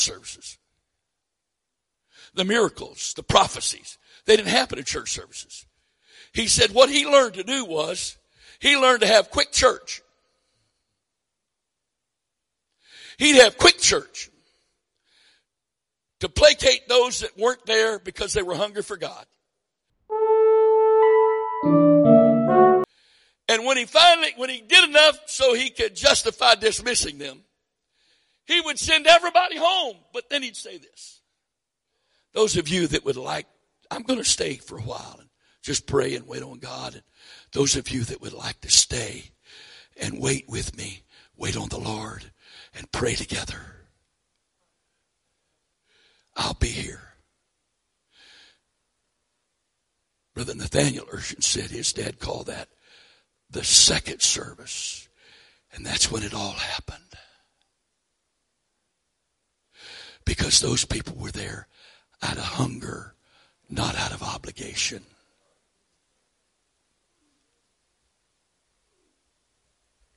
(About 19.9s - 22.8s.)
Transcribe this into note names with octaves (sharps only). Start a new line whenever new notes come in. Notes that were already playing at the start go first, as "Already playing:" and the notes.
A4
B5
E3 D4 D5
D3 A#3 E5
A3 F#4 C5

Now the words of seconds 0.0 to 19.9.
services. The miracles, the prophecies, they didn't happen in church services. He said what he learned to do was he learned to have quick church. He'd have quick church to placate those that weren't there because they were hungry for God.